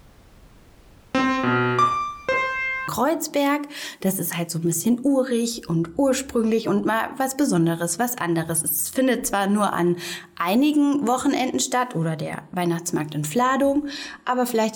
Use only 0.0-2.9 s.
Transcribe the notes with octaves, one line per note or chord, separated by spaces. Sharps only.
C4
B2
D6
C5